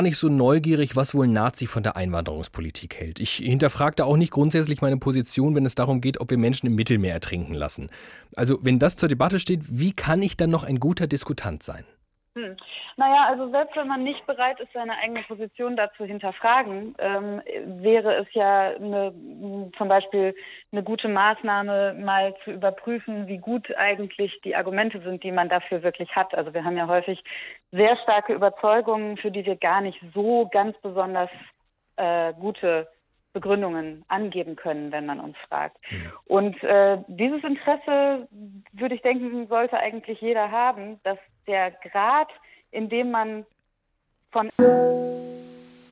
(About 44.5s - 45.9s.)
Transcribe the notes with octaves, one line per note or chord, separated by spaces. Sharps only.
B3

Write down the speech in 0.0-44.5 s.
nicht so neugierig, was wohl Nazi von der Einwanderungspolitik hält. Ich hinterfrage da auch nicht grundsätzlich meine Position, wenn es darum geht, ob wir Menschen im Mittelmeer ertrinken lassen. Also wenn das zur Debatte steht, wie kann ich dann noch ein guter Diskutant sein? Hm. Naja, also selbst wenn man nicht bereit ist, seine eigene Position dazu hinterfragen, ähm, wäre es ja eine, zum Beispiel eine gute Maßnahme, mal zu überprüfen, wie gut eigentlich die Argumente sind, die man dafür wirklich hat. Also wir haben ja häufig sehr starke Überzeugungen, für die wir gar nicht so ganz besonders äh, gute Begründungen angeben können, wenn man uns fragt. Und äh, dieses Interesse, würde ich denken, sollte eigentlich jeder haben, dass der Grad, in dem man von